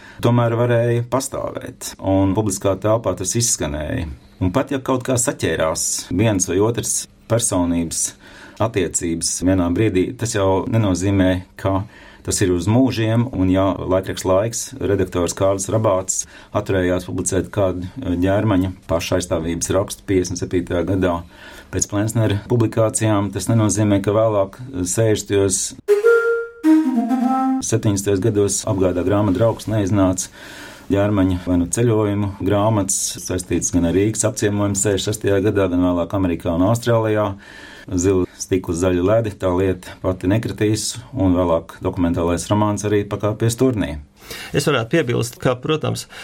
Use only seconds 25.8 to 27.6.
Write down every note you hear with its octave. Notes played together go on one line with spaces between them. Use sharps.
G#4
A#4
D#4
C4
A#3
C4
A#3
C4